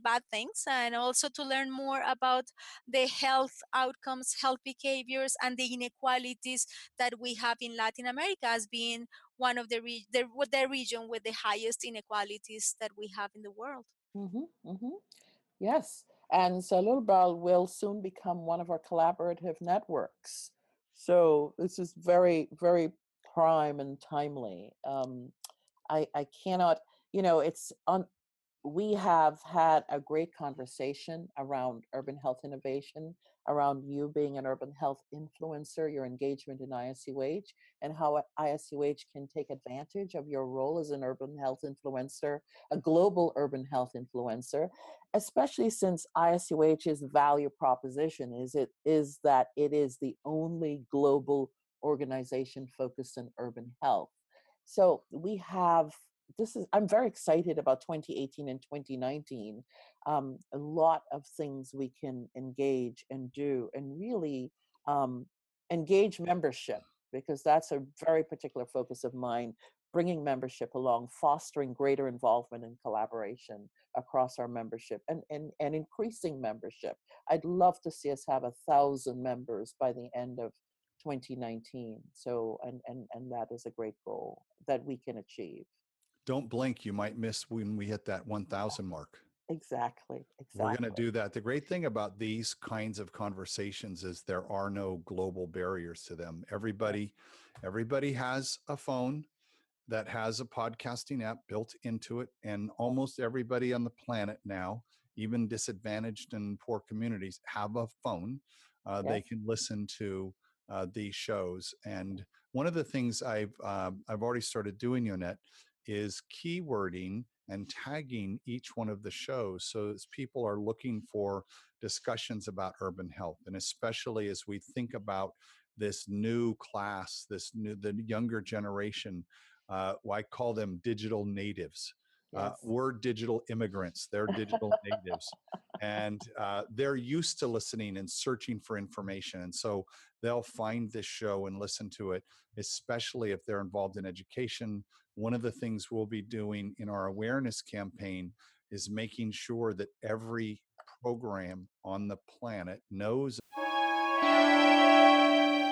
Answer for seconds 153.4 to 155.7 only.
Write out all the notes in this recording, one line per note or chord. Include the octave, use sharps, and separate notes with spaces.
D#4 E4 C#5 G#5
D4 E5 G5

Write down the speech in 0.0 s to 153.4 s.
bad things and also to learn more about the health outcomes health behaviors and the inequalities that we have in latin america as being one of the, re- the, the region with the highest inequalities that we have in the world mm-hmm, mm-hmm. yes and Salurbal will soon become one of our collaborative networks so this is very very prime and timely um, I, I cannot, you know, it's on we have had a great conversation around urban health innovation, around you being an urban health influencer, your engagement in ISUH, and how ISUH can take advantage of your role as an urban health influencer, a global urban health influencer, especially since ISUH's value proposition is it is that it is the only global organization focused on urban health. So we have this is i'm very excited about 2018 and 2019 um, a lot of things we can engage and do and really um, engage membership because that's a very particular focus of mine bringing membership along fostering greater involvement and collaboration across our membership and, and, and increasing membership. I'd love to see us have a thousand members by the end of 2019 so and, and and that is a great goal that we can achieve. Don't blink you might miss when we hit that 1000 mark. Exactly exactly we're going to do that. The great thing about these kinds of conversations is there are no global barriers to them. Everybody everybody has a phone that has a podcasting app built into it and almost everybody on the planet now even disadvantaged and poor communities have a phone. Uh, yes. they can listen to uh, these shows and one of the things i've uh, i've already started doing yonette is keywording and tagging each one of the shows so as people are looking for discussions about urban health and especially as we think about this new class this new the younger generation uh, i call them digital natives uh, we're digital immigrants. They're digital natives. And uh, they're used to listening and searching for information. And so they'll find this show and listen to it especially if they're involved in education. One of the things we'll be doing in our awareness campaign is making sure that every program on the planet knows